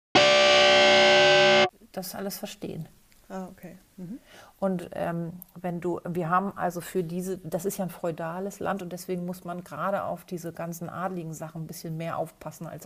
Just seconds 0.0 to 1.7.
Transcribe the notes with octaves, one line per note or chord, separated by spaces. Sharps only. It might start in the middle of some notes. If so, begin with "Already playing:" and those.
F#4 D5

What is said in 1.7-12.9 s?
das alles verstehen. Ah, okay. Mhm. Und ähm, wenn du, wir haben also für diese, das ist ja ein feudales Land und deswegen muss man gerade auf diese ganzen adligen Sachen ein bisschen mehr aufpassen als